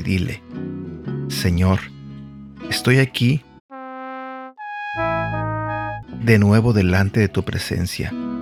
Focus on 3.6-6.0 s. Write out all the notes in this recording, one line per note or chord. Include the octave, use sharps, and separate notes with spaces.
C4
G#5
A1 E4
D#4
G#5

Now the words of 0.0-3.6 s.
dile, Señor, Estoy aquí